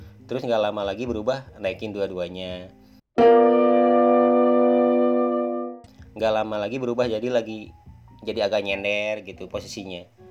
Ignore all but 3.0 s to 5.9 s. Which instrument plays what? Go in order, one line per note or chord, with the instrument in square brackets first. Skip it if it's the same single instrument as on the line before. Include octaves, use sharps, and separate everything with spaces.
[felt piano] A#3 [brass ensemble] B3 F4 D5